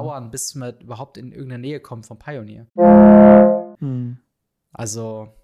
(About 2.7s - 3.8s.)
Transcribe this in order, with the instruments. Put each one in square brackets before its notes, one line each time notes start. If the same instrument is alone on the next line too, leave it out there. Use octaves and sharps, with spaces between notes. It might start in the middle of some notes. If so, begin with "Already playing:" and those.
[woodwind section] F3 G#3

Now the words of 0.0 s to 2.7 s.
dauern, bis man überhaupt in irgendeine Nähe kommt vom Pioneer.